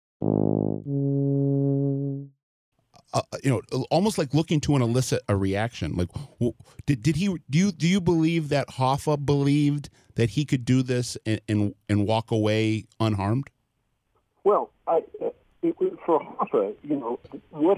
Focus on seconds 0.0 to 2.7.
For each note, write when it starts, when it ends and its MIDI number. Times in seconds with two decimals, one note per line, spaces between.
0.21 0.75 32
0.87 2.21 49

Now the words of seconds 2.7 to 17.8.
uh, you know almost like looking to an elicit a reaction. Like, did did he do you do you believe that Hoffa believed that he could do this and and, and walk away unharmed? well, I for Hoffa, you know, what